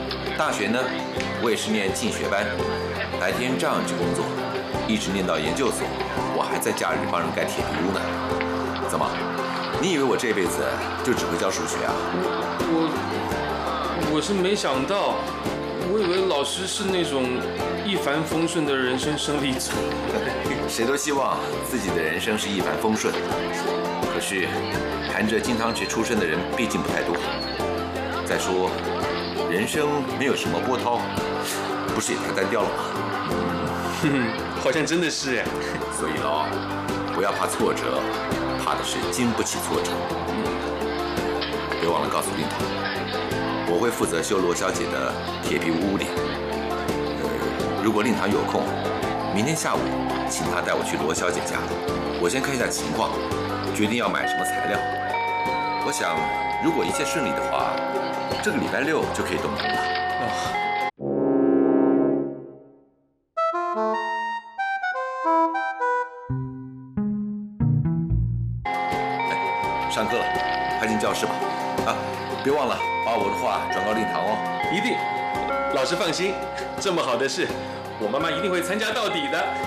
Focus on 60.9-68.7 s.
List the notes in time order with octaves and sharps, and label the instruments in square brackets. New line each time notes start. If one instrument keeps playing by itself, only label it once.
[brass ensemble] C#2 C3 D#3
[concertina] E5
F4
A3
A#5
G5
F#5
C5
E4
G5
B4
[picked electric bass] C3
G#3
A#2 D3 A#3
E3
A#1